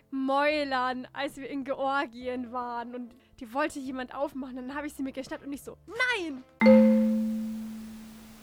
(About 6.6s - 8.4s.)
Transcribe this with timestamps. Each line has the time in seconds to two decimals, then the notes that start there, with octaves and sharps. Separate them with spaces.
6.61 A3 C5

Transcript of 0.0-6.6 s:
Mäulern, als wir in Georgien waren und die wollte jemand aufmachen. Dann habe ich sie mir geschnappt und ich so, nein,